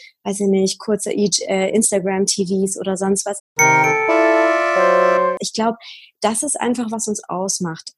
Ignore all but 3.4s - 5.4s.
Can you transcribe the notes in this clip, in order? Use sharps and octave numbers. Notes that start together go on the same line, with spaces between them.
C3 D#3 A#4 G5 C#7
A4 D7
E4 F4 D5 E5
F#3 C5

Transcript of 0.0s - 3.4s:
weiß ich nicht, kurze äh, Instagram-TVs oder sonst was.